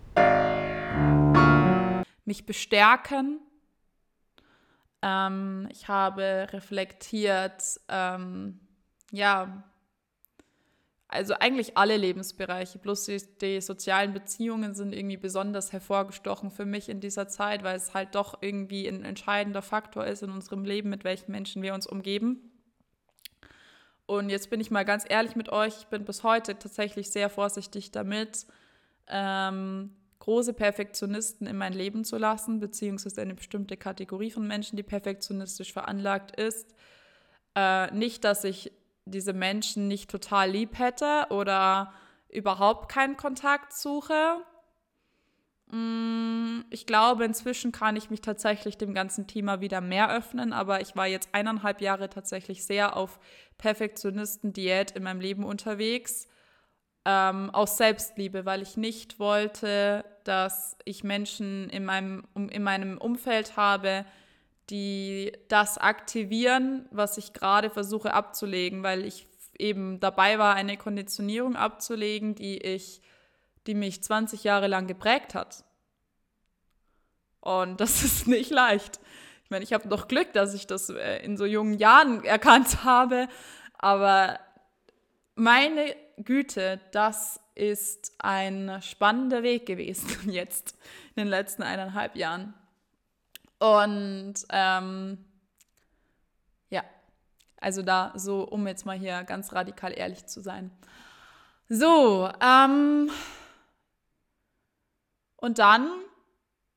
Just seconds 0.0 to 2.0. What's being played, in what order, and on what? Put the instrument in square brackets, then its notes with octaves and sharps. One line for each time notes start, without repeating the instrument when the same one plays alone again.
[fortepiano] G#1 D5 F5
[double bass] D2
[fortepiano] A#2 C#6 F6
[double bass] F#3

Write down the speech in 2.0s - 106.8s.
mich bestärken. Ähm, ich habe reflektiert, ähm, ja, also eigentlich alle Lebensbereiche, bloß die, die, sozialen Beziehungen sind irgendwie besonders hervorgestochen für mich in dieser Zeit, weil es halt doch irgendwie ein entscheidender Faktor ist in unserem Leben, mit welchen Menschen wir uns umgeben. Und jetzt bin ich mal ganz ehrlich mit euch, ich bin bis heute tatsächlich sehr vorsichtig damit, ähm, große Perfektionisten in mein Leben zu lassen, beziehungsweise eine bestimmte Kategorie von Menschen, die perfektionistisch veranlagt ist. Äh, nicht, dass ich diese Menschen nicht total lieb hätte oder überhaupt keinen Kontakt suche. Mm, ich glaube, inzwischen kann ich mich tatsächlich dem ganzen Thema wieder mehr öffnen, aber ich war jetzt eineinhalb Jahre tatsächlich sehr auf Perfektionisten-Diät in meinem Leben unterwegs ähm, aus Selbstliebe, weil ich nicht wollte, dass ich Menschen in meinem, in meinem Umfeld habe, die das aktivieren, was ich gerade versuche abzulegen, weil ich eben dabei war, eine Konditionierung abzulegen, die ich, die mich 20 Jahre lang geprägt hat. Und das ist nicht leicht. Ich meine, ich habe doch Glück, dass ich das äh, in so jungen Jahren erkannt habe, aber meine Güte, das ist ein spannender Weg gewesen jetzt in den letzten eineinhalb Jahren. Und ähm, ja, also da so, um jetzt mal hier ganz radikal ehrlich zu sein. So, ähm, und dann